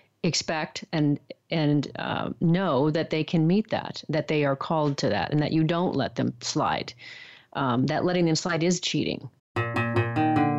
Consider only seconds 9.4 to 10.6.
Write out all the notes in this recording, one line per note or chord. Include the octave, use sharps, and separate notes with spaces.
A#2
A#2
A#2
D#3
D3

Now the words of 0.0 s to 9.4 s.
expect and and uh, know that they can meet that, that they are called to that, and that you don't let them slide um, that letting them slide is cheating.